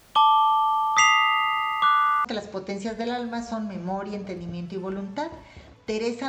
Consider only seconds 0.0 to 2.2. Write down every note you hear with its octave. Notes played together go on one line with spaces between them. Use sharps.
A5 D6 G7
D#6 B6 C7 F7
D6 F#6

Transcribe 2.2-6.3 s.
que las potencias del alma son memoria, entendimiento y voluntad. Teresa